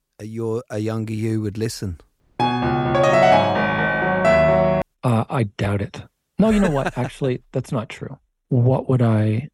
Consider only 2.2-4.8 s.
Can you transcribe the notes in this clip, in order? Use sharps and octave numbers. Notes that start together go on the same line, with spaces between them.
B2 G#5
C#2
C#2
C#5
D#5
F#3 E5
F#5
G#2 G#5
G#1
G#1
F#3
D#2 E5
F#3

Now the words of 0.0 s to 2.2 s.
a, your a younger you would listen?